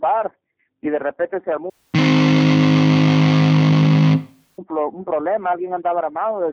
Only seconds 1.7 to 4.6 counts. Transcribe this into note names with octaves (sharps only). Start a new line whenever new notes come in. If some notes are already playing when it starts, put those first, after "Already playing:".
D#3 C4